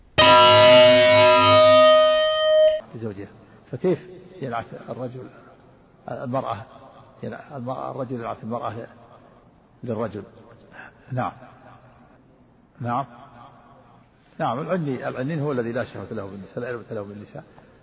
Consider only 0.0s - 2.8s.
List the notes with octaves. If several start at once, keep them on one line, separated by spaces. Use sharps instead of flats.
D#5 B5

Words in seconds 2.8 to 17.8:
لزوجها. فكيف ينعت الرجل المرأة الرجل ينعت المرأة للرجل؟ نعم. نعم. نعم العني العنين هو الذي لا شهوة له بالنساء لا علبة له بالنساء.